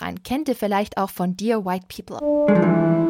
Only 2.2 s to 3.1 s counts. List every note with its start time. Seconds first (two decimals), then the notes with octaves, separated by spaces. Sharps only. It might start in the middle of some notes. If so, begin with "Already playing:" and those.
Already playing: D4
2.48 G#3
2.55 F3
2.62 E3 E4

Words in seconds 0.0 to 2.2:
rein. Kennt ihr vielleicht auch von Dear White People